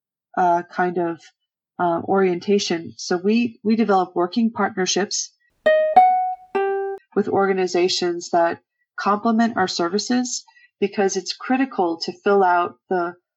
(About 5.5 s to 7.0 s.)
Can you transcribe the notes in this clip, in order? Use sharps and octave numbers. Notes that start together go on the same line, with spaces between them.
D#5
F#5
G4